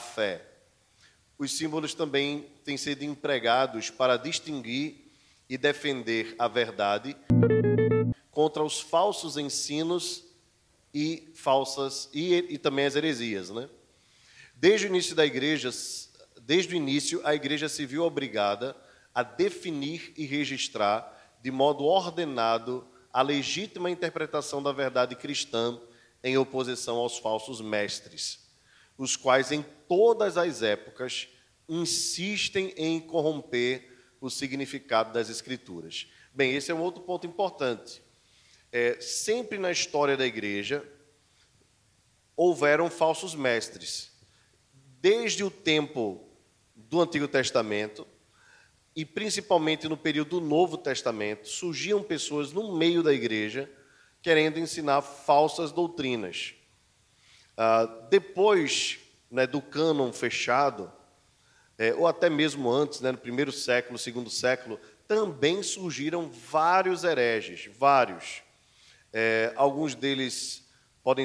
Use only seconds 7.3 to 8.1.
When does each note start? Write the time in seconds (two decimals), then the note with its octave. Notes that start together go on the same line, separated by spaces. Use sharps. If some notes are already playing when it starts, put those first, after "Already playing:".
Already playing: A#2 F3 B3 D4
7.43 A#4
7.50 A4
7.64 G#4
7.78 A4
7.91 A4